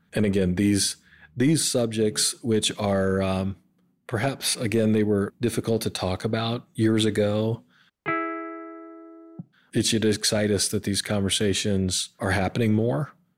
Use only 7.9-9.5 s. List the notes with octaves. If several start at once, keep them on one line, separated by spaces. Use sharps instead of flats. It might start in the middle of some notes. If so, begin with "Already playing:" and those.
E4 G#4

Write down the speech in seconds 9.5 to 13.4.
it should excite us that these conversations are happening more.